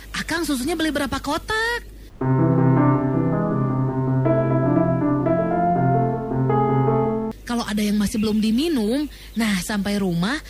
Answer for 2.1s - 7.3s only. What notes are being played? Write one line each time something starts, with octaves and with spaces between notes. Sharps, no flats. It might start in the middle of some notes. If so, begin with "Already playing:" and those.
C3
E3
C3
C3 D4
C3
E3
G#3
C3
C3
C3
C3
A3 E4
C3
E4
F3 D4
E4
C3
C3 D4
F3
E4
A3
F4
F3
C3 F4
A3
A3
C3
A3 G#4
C3
A3
A3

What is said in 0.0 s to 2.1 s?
Akang susunya beli berapa kotak?